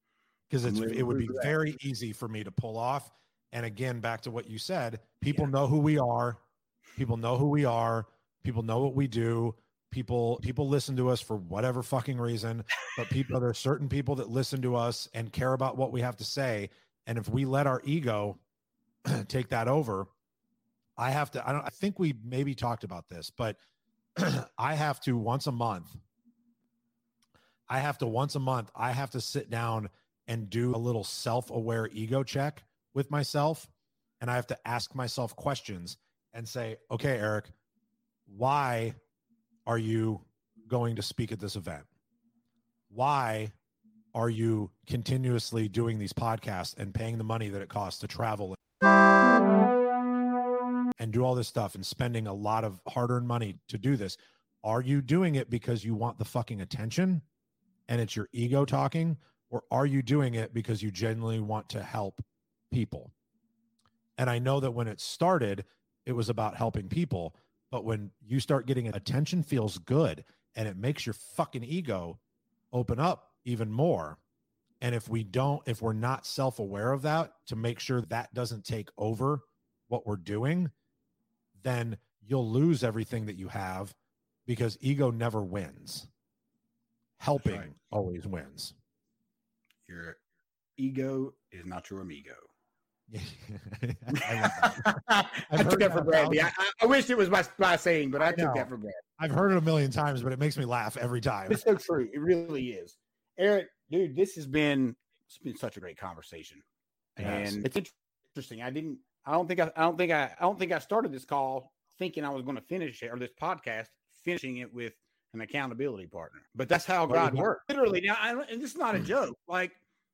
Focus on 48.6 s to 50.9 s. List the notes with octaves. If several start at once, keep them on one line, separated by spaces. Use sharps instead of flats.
G3 E4 G4 C5
B3
A3
G3
A3
B3